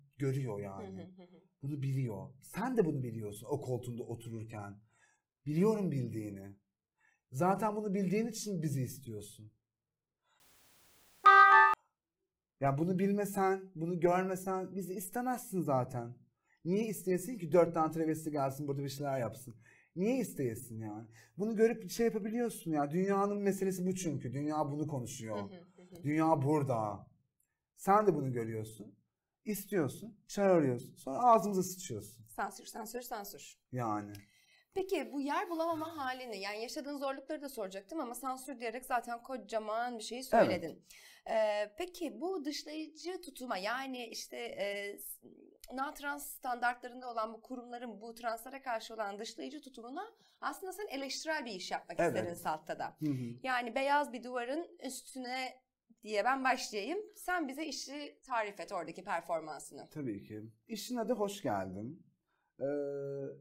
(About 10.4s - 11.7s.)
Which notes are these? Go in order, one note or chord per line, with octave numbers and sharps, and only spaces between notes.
G4 D#6
A5 D6